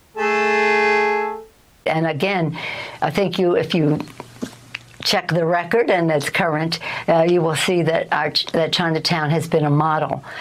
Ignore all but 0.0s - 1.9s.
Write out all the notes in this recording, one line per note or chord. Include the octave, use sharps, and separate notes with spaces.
A3 G#4 A4